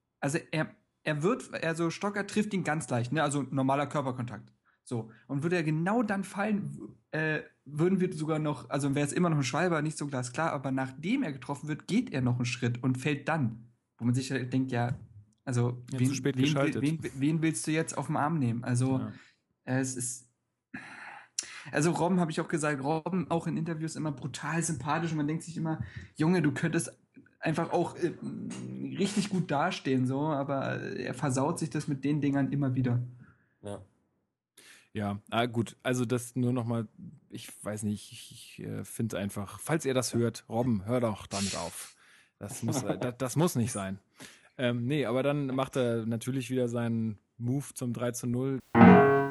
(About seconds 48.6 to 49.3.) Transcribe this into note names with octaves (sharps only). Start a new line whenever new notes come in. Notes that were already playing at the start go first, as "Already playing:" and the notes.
A#2
F#2
C#3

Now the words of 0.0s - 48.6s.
Also er, er wird, also Stocker trifft ihn ganz leicht, ne? Also normaler Körperkontakt. So. Und würde er genau dann fallen, äh, würden wir sogar noch, also wäre es immer noch ein Schwalbe, nicht so glasklar, aber nachdem er getroffen wird, geht er noch einen Schritt und fällt dann. Wo man sich halt denkt, ja, also Ja, wen, zu spät wen, geschaltet. wen, wen willst du jetzt auf den Arm nehmen? Also Ja. äh, es ist. Also Robben habe ich auch gesagt, Robben auch in Interviews immer brutal sympathisch und man denkt sich immer, Junge, du könntest einfach auch äh, richtig gut dastehen, so, aber er versaut sich das mit den Dingern immer wieder. ja. Ja, ah, gut, also das nur nochmal, ich weiß nicht, ich, ich äh, finde einfach, falls ihr das hört, Robben, hör doch damit auf. Das muss, äh, das, das muss nicht sein. Ähm, nee, aber dann macht er natürlich wieder seinen Move zum 3 zu 0.